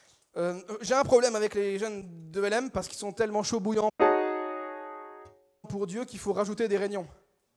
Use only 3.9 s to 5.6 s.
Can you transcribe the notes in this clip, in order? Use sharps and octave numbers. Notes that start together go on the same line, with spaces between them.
D#4 F#4 G#4 C#5 F#5 A5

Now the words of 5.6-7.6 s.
pour Dieu qu'il faut rajouter des réunions.